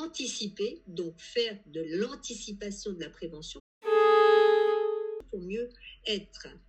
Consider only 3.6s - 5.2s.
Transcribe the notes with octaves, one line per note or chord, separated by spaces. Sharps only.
G#4 A4